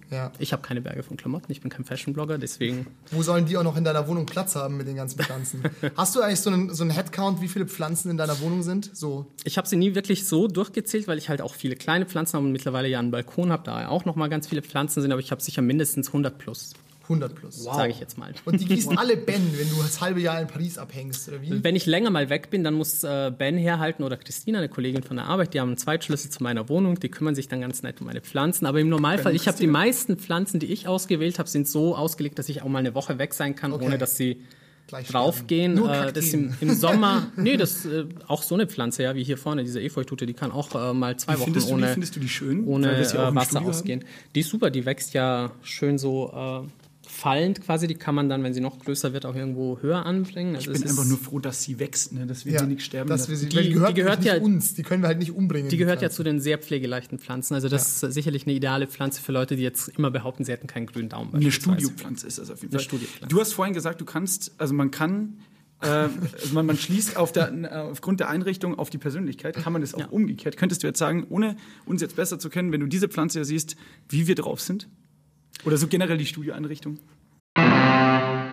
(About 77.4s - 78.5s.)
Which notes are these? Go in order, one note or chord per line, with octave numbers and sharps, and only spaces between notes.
E3
B2
G2
C3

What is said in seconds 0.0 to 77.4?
Ja. Ich habe keine Berge von Klamotten, ich bin kein Fashion-Blogger, deswegen Wo sollen die auch noch in deiner Wohnung Platz haben mit den ganzen Pflanzen? Hast du eigentlich so einen, so einen Headcount, wie viele Pflanzen in deiner Wohnung sind? So, Ich habe sie nie wirklich so durchgezählt, weil ich halt auch viele kleine Pflanzen habe und mittlerweile ja einen Balkon habe, da auch noch mal ganz viele Pflanzen sind, aber ich habe sicher mindestens 100 plus, 100 plus. sage ich jetzt mal. Und die gießen alle Ben, wenn du das halbe Jahr in Paris abhängst, oder wie? Wenn ich länger mal weg bin, dann muss äh, Ben herhalten oder Christina, eine Kollegin von der Arbeit, die haben einen Zweitschlüssel zu meiner Wohnung, die kümmern sich dann ganz nett um meine Pflanzen. Aber im Normalfall, ich habe die meisten Pflanzen, die ich ausgewählt habe, sind so ausgelegt, dass ich auch mal eine Woche weg sein kann, Okay. ohne dass sie draufgehen. Nur Äh, das im, im Sommer, nee, das äh, auch so eine Pflanze, ja, wie hier vorne, diese Efeutute, die kann auch äh, mal zwei Wie Wochen ohne, du ohne äh, Wasser ausgehen. Die ist super, die wächst ja schön so fallend quasi. Die kann man dann, wenn sie noch größer wird, auch irgendwo höher anbringen. Also Ich bin es einfach ist- nur froh, dass sie wächst, ne? dass wir ja, sie nicht sterben dass wir lassen. sie, Die- die, gehört, die gehört nicht ja- uns, die können wir halt nicht umbringen. Die gehört ja Pflanze. zu den sehr pflegeleichten Pflanzen. Also das ist sicherlich eine ideale Pflanze für Leute, die jetzt immer behaupten, sie hätten keinen grünen Daumen. Eine. Studiopflanze ist das auf jeden Eine Fall. Studiopflanze. Du hast vorhin gesagt, du kannst, also man kann, äh, also man, man schließt auf der, äh, aufgrund der Einrichtung auf die Persönlichkeit, kann man das auch Ja. umgekehrt. Könntest du jetzt sagen, ohne uns jetzt besser zu kennen, wenn du diese Pflanze ja siehst, wie wir drauf sind? Oder so generell die Studioeinrichtung?